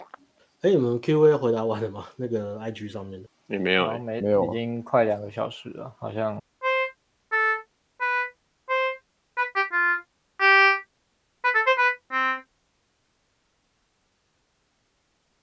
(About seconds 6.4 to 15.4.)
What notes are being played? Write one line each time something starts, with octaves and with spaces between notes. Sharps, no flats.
C5
A4
B4
C5
B4
G4
F4
G4
B4
A4
C5
B4
C4